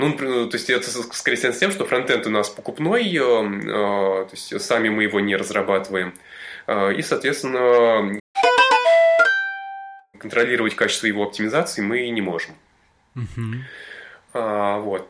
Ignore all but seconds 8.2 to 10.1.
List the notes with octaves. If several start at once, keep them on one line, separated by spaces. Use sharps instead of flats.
G5
B4 F5
C5 B5
B4 A5
E5
F5
G5